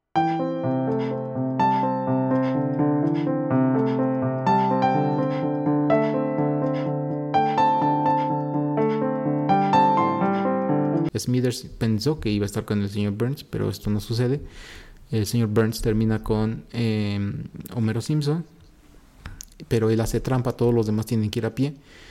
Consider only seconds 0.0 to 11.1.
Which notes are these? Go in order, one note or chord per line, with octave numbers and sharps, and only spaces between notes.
E3 G5
C4
C3
A3
C4
C3
G3 A5
C4
C3
C4
D3
D3
E3
C4
C3
A3
C4
C3
G3 A5
C4
G5
D3
C4
D3
D3
A3 E5
C4
D3
C4
D3
D3
A3 G5
C4 A5
D3 A5
C4 A5
D3
D3
A3
C4
D3
G3 G5
C4 A5
A2 C6
G3
C4
D3
E3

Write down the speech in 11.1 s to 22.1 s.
Smithers pensó que iba a estar con el señor Burns pero esto no sucede. El señor Burns termina con Homero Simpson pero él hace trampa todos los demás tienen que ir a pie